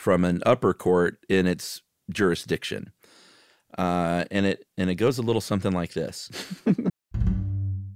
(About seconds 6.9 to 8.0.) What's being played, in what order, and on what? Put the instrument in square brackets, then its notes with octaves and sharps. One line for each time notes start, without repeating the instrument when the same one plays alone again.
[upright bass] A2
F#2
G2